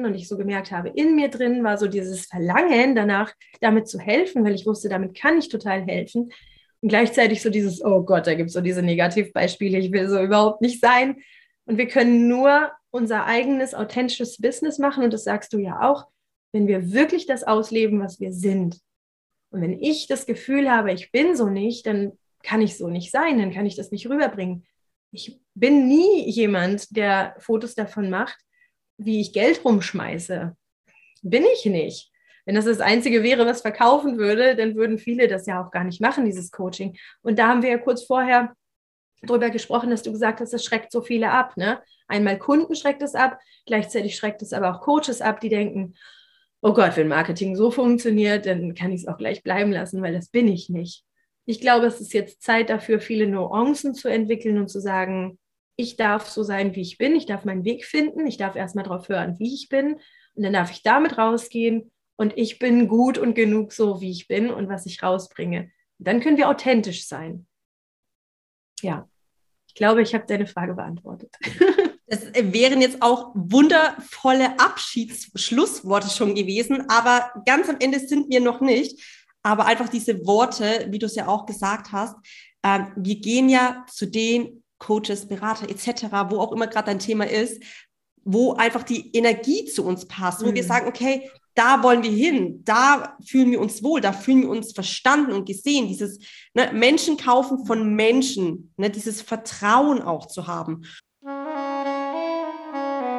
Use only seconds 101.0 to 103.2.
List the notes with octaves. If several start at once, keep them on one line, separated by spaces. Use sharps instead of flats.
C#4
D#4
C#4
C#4
E4
D#4
C#4
B3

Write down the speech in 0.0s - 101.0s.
Und ich so gemerkt habe, in mir drin war so dieses Verlangen danach, damit zu helfen, weil ich wusste, damit kann ich total helfen. Und gleichzeitig so dieses, oh Gott, da gibt es so diese Negativbeispiele, ich will so überhaupt nicht sein. Und wir können nur unser eigenes authentisches Business machen. Und das sagst du ja auch, wenn wir wirklich das ausleben, was wir sind. Und wenn ich das Gefühl habe, ich bin so nicht, dann kann ich so nicht sein, dann kann ich das nicht rüberbringen ich bin nie jemand, der Fotos davon macht, wie ich Geld rumschmeiße. Bin ich nicht. Wenn das das Einzige wäre, was verkaufen würde, dann würden viele das ja auch gar nicht machen, dieses Coaching. Und da haben wir ja kurz vorher drüber gesprochen, dass du gesagt hast, das schreckt so viele ab. Ne? Einmal Kunden schreckt es ab, gleichzeitig schreckt es aber auch Coaches ab, die denken, oh Gott, wenn Marketing so funktioniert, dann kann ich es auch gleich bleiben lassen, weil das bin ich nicht. Ich glaube, es ist jetzt Zeit dafür, viele Nuancen zu entwickeln und zu sagen, ich darf so sein, wie ich bin, ich darf meinen Weg finden, ich darf erstmal darauf hören, wie ich bin und dann darf ich damit rausgehen und ich bin gut und genug so, wie ich bin und was ich rausbringe. dann können wir authentisch sein. Ja, ich glaube, ich habe deine Frage beantwortet. Das wären jetzt auch wundervolle Abschiedsschlussworte schon gewesen, aber ganz am Ende sind wir noch nicht aber einfach diese Worte, wie du es ja auch gesagt hast, äh, wir gehen ja zu den Coaches, Berater etc., wo auch immer gerade dein Thema ist, wo einfach die Energie zu uns passt, wo mhm. wir sagen, okay, da wollen wir hin, da fühlen wir uns wohl, da fühlen wir uns verstanden und gesehen. Dieses ne, Menschen kaufen von Menschen, ne, dieses Vertrauen auch zu haben.